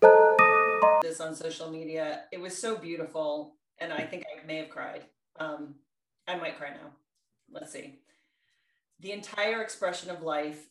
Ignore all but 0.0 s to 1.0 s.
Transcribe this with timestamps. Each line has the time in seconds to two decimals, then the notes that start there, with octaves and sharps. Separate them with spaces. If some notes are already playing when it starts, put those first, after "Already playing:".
0.02 A4 C5 D#5 A5 A#5 F#6
0.39 D6 D#6 A#6 D#7
0.82 D#5 A#5 C6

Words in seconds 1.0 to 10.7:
this on social media. It was so beautiful. And I think I may have cried. Um, I might cry now. Let's see. The entire expression of life,